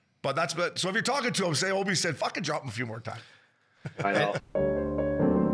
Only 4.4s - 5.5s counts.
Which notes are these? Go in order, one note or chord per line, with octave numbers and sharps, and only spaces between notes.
D2 D3 G3 C#5
C5
C#5
D#2 D3 F#3 A3 C4 C5
C5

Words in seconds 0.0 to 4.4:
But that's but so if you're talking to him, say Obi said, "Fucking drop him a few more times." I know.